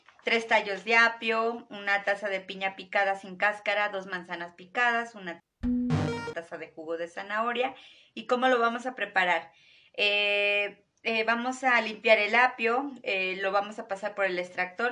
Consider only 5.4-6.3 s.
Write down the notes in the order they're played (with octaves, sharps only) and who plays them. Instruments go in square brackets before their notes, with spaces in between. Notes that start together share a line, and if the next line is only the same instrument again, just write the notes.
[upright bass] B3
[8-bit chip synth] G2 D3 D#3
A#4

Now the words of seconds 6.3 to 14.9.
taza de jugo de zanahoria. ¿Y cómo lo vamos a preparar? Eh, eh, vamos a limpiar el apio, eh, lo vamos a pasar por el extractor,